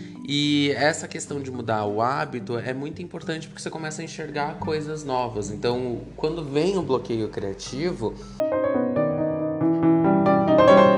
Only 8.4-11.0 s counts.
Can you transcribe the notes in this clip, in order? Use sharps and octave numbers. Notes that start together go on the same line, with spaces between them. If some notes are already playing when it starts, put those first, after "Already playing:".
Already playing: D#4 D#5
D#4 C5
C#5
B3
D#3 D5
D#4
D#4
E3
E3
G3
G3 D5
D#4
C5
G3 C#5
C5